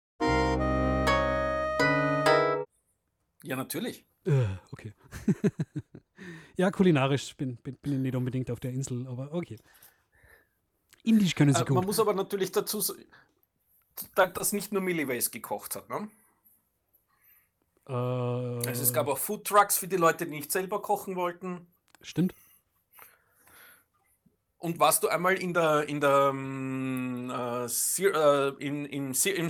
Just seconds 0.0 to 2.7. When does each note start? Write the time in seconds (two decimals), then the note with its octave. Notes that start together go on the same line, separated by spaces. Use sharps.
0.21 C2 C4 D#4 F#4 A#4 F5 C6
0.60 D#5
1.07 F#3 C#5
1.79 D3 C#4 B4
2.26 D#3 E4 G#4 B4 A#5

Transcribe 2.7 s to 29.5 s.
ja, natürlich. Äh, okay. ja, kulinarisch bin, bin, bin ich nicht unbedingt auf der Insel, aber okay. Indisch können sie Äh, gut. man muss aber natürlich dazu sagen, dass nicht nur Milliways gekocht hat. Ne? äh, Also es gab auch Food Trucks für die Leute, die nicht selber kochen wollten. Stimmt. Und warst du einmal in der, in der ähm, äh, Ze- äh, in, in, im